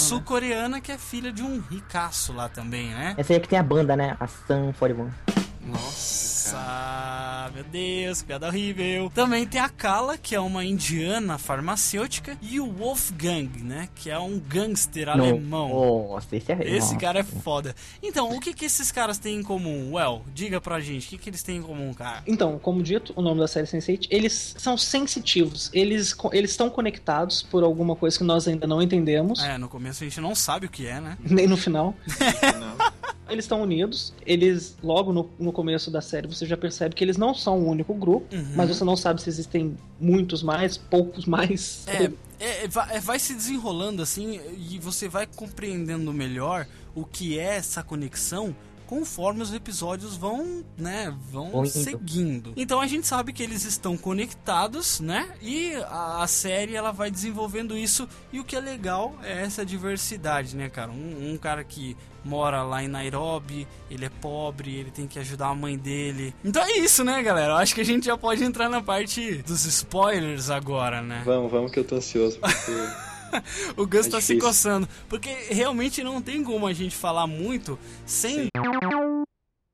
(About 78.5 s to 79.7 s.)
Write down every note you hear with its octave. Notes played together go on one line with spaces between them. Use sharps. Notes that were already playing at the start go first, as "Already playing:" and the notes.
B2
B3
C4
F#3
D4